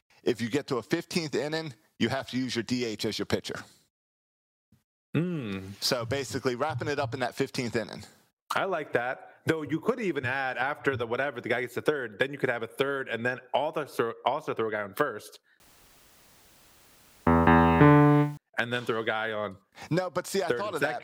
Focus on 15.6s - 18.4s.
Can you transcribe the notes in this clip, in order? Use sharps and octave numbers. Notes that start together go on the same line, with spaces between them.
E2
E2
D3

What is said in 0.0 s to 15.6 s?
If you get to a 15th inning, you have to use your DH as your pitcher. Mm. So basically, wrapping it up in that 15th inning. I like that. Though you could even add after the whatever the guy gets the third, then you could have a third, and then also throw, also throw a guy on first,